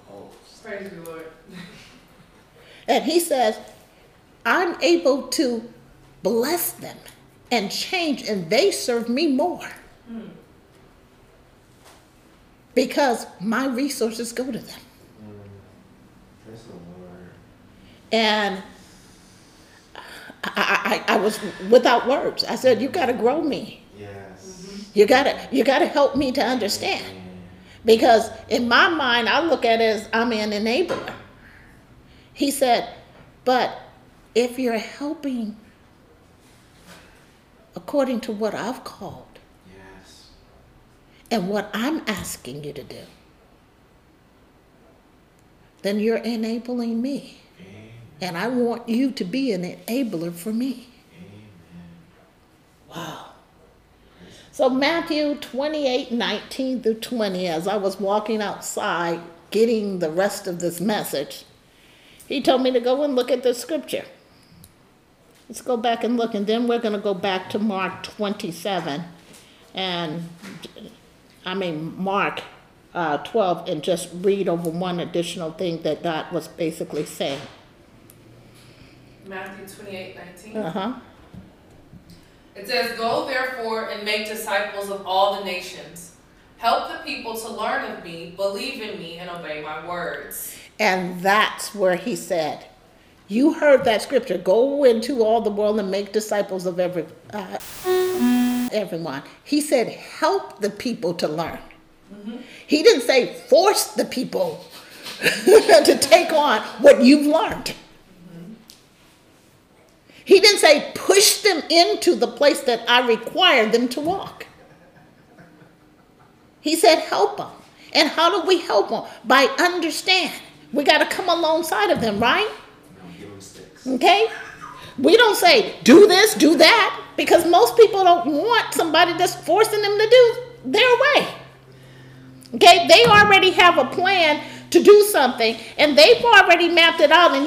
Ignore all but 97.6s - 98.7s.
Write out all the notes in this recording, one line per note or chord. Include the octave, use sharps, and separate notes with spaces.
F#4
B3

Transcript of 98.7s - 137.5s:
everyone. He said, Help the people to learn. He didn't say, Force the people to take on what you've learned. He didn't say, Push them into the place that I require them to walk. He said, Help them. And how do we help them? By understand. We got to come alongside of them, right? Okay? We don't say, do this, do that, because most people don't want somebody that's forcing them to do their way. Okay? They already have a plan to do something, and they've already mapped it out, and